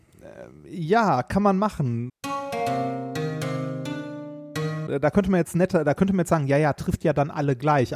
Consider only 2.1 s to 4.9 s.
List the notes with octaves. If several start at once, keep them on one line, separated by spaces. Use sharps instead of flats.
C#4
A#3
C3
D#3
C3
D4
D#3